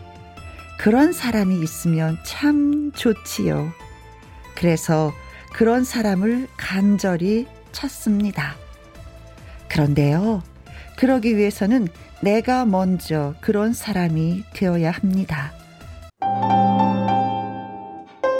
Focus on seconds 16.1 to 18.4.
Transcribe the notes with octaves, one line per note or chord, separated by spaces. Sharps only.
A2 G3 C4 G5
A5
G5
A5
G5
C5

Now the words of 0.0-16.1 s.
그런 사람이 있으면 참 좋지요. 그래서 그런 사람을 간절히 찾습니다. 그런데요, 그러기 위해서는 내가 먼저 그런 사람이 되어야 합니다.